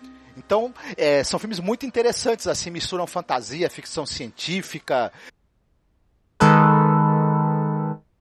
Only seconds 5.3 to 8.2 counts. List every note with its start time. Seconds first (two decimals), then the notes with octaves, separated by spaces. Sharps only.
6.40 D#3 G#3 A4 B4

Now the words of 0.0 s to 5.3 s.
Então, é, são filmes muito interessantes, assim, misturam fantasia, ficção científica,